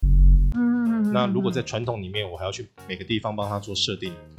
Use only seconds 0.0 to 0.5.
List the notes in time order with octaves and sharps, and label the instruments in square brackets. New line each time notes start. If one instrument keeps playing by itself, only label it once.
[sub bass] F#1